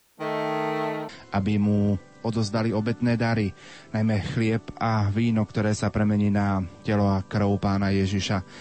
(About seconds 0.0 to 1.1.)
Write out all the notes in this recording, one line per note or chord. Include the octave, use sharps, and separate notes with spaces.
D#3 A3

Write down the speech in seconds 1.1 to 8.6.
aby mu odozdali obetné dary, najmä chlieb a víno, ktoré sa premení na telo a krv pána Ježiša.